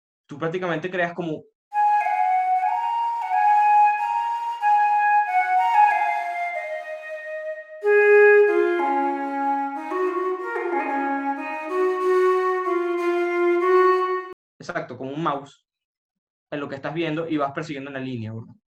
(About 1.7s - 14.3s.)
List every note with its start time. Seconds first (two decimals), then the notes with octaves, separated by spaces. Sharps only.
1.72 G#5
2.00 F5
2.05 F#5
2.55 F#5
2.62 G#5
2.68 A#5
3.22 F#5
3.32 G#5
3.98 A#5
4.61 G#5
5.26 F#5
5.58 A#5
5.74 G#5
5.90 F5
6.54 D#5
7.82 G#4
8.47 F4
8.79 C#4
9.75 D#4
9.91 F#4
10.07 F4
10.18 F#4
10.40 A#4
10.55 F4
10.72 C#4
10.79 D#4
10.87 C#4
11.36 D#4
11.68 F#4
11.99 F#4
12.64 F4
12.97 F4
13.60 F#4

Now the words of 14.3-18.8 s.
exacto, como un mouse en lo que estás viendo y vas persiguiendo una línea,